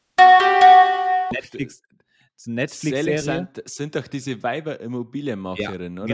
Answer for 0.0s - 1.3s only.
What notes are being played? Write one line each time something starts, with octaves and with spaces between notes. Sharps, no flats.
F#4
G4
F#4